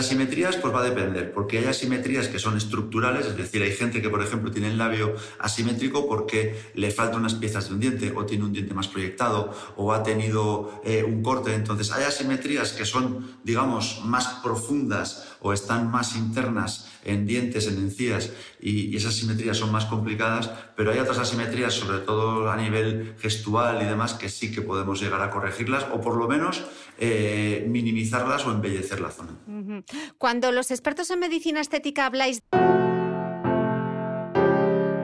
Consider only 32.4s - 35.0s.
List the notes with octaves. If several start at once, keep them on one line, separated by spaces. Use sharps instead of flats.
C3 F3 A3 F#4
C3 F3 A3
C#3 F3 G#3 G4